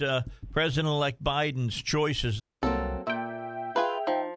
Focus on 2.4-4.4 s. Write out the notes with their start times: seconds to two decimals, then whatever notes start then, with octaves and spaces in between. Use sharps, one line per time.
2.63 C2 F#3 A#3 C4 A4
3.07 A#2 E5 G5
3.76 F4 G#4 B4 G#5
4.07 F3 D#4